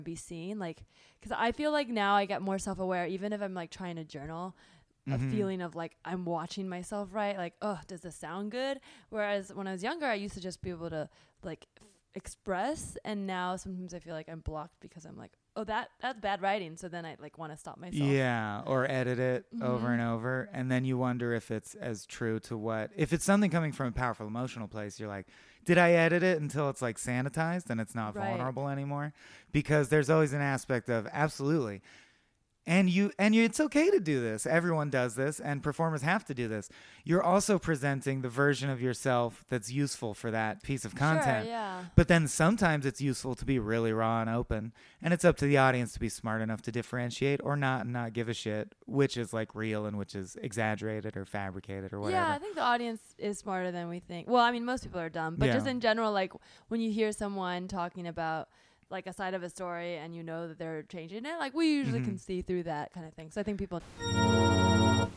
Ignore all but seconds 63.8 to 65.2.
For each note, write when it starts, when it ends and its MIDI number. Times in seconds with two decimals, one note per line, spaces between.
63.99 65.02 42
63.99 65.02 45
63.99 65.02 70
63.99 65.02 94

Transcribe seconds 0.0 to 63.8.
and be seen. Like because I feel like now I get more self aware even if I'm like trying to journal. A Mhm. feeling of like I'm watching myself write, like oh, does this sound good? Whereas when I was younger, I used to just be able to like f- express, and now sometimes I feel like I'm blocked because I'm like, oh, that that's bad writing. So then I like want to stop myself. Yeah, or edit it over Mhm. and over, and then you wonder if it's as true to what. If it's something coming from a powerful emotional place, you're like, "Did I edit it until it's like sanitized and it's not Right. vulnerable anymore?" Because there's always an aspect of absolutely. And you and you, it's okay to do this. Everyone does this, and performers have to do this. You're also presenting the version of yourself that's useful for that piece of content. Sure, yeah. But then sometimes it's useful to be really raw and open, and it's up to the audience to be smart enough to differentiate or not and not give a shit which is like real and which is exaggerated or fabricated or whatever. Yeah, I think the audience is smarter than we think. Well, I mean, most people are dumb, but Yeah. just in general, like when you hear someone talking about like a side of a story and you know that they're changing it, like we usually can Mhm. see through that kind of thing. So I think people